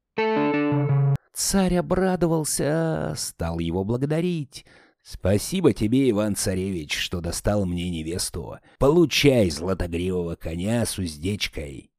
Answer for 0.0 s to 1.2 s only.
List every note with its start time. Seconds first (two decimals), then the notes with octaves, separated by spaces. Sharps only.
0.18 A3 A4
0.36 D4
0.54 D4
0.71 C#3
0.89 C#3